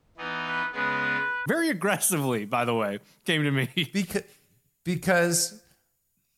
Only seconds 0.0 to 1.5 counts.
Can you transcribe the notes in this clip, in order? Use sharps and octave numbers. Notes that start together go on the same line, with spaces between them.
E3 B3 D#4
B4
C#3 G#3 B3 B4